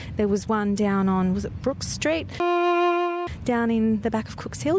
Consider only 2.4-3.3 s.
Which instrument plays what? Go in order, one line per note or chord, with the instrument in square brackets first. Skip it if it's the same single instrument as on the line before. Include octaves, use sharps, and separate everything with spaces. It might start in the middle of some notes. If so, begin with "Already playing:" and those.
Already playing: [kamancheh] F4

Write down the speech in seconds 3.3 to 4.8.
down in the back of Cooks Hill.